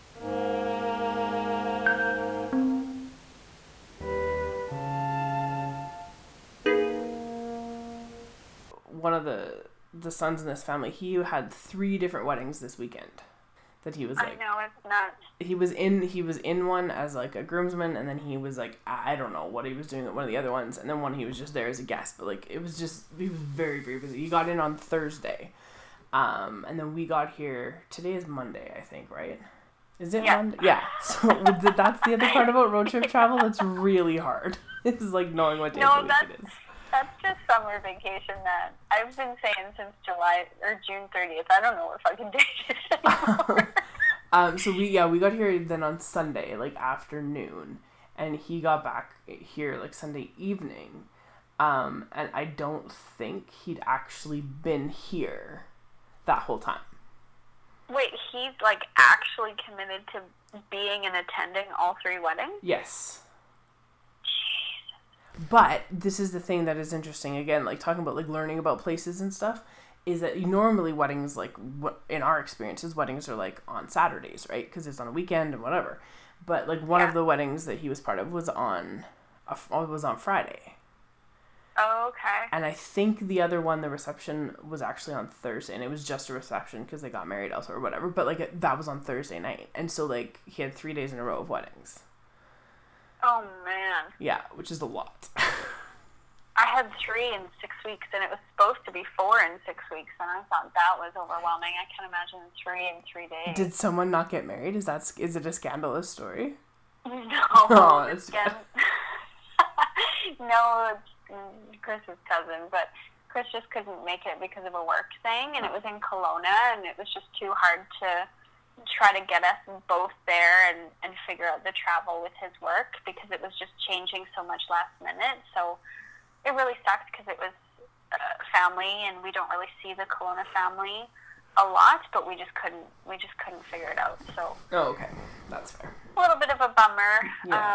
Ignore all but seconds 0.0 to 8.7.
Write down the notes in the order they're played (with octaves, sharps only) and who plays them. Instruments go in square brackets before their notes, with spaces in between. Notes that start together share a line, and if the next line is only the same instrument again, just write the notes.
[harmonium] G#2 [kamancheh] A#3
[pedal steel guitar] G6
[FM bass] C4
[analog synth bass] D#2 [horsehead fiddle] G3 B4
[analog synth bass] C#3 [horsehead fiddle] F5 A5
[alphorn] A#3 [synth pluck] D#4 G#4 B4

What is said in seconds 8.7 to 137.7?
one of the the sons in this family he had three different weddings this weekend that he was like. I know it's not. he was in he was in one as like a groomsman and then he was like I don't know what he was doing at one of the other ones and then one he was just there as a guest but like it was just he was very very busy he got in on Thursday um and then we got here today is Monday I think right is it Yeah. Monday yeah so that's the other part about road trip travel that's really hard it's like knowing what day No, of the week that's- it is That's just summer vacation that I've been saying since July or June 30th. I don't know what fucking day it is anymore. Um, so we yeah we got here then on Sunday like afternoon, and he got back here like Sunday evening, um, and I don't think he'd actually been here that whole time. Wait, he's like actually committed to being and attending all three weddings? Yes. But this is the thing that is interesting again, like talking about like learning about places and stuff, is that normally weddings like in our experiences weddings are like on Saturdays, right? Because it's on a weekend and whatever. But like one Yeah. of the weddings that he was part of was on a, oh, was on Friday. Oh, okay. And I think the other one, the reception, was actually on Thursday, and it was just a reception because they got married elsewhere or whatever. But like that was on Thursday night, and so like he had three days in a row of weddings. Oh man. Yeah, which is a lot. I had three in six weeks, and it was supposed to be four in six weeks, and I thought that was overwhelming. I can't imagine three in three days. Did someone not get married? Is that is it a scandalous story? no, Oh, that's again. no, it's mm, Chris's cousin, but Chris just couldn't make it because of a work thing, and it was in Kelowna, and it was just too hard to try to get us both there and, and figure out the travel with his work because it was just changing so much last minute. So it really sucked because it was uh, family, and we don't really see the Kelowna family a lot, but we just couldn't we just couldn't figure it out. So Oh, okay, that's fair. a little bit of a bummer, Yeah.